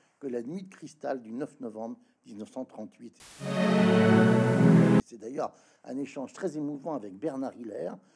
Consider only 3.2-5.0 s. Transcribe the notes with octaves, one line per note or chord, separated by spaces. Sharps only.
C#3 F#3 A3 D#5
A2 F#3 A3 F#5
B2 F#3 A3
C3 E3 G#3